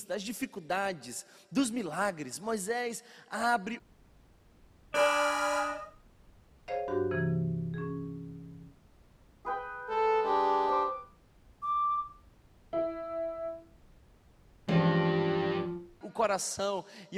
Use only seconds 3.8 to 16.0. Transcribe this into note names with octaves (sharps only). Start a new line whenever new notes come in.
D4 A#4 D5 D#5 G#5 B5 F6
G#4 C5 C#5 D#5 F5
G2 F#3 D4 F#4 G4
C3 E3 A#3
C#4 G#4
G#4 B4 G5
G#3 A4
G#3 D4 G4
C5 D6
D6
E4
E3 F3 G3 G#3 C#4 D4